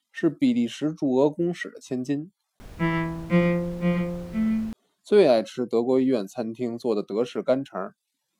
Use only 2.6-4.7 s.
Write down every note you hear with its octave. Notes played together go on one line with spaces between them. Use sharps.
E3
F3
F3
A3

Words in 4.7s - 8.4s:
最爱吃德国医院餐厅做的德式干肠，